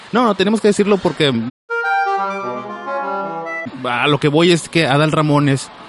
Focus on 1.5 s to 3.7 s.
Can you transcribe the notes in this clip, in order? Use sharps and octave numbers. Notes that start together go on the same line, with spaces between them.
A#4
G5
G4
G3
D6
B2
G#3
F4
C#4
G3
E3
E5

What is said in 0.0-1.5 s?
no, no, tenemos que decirlo porque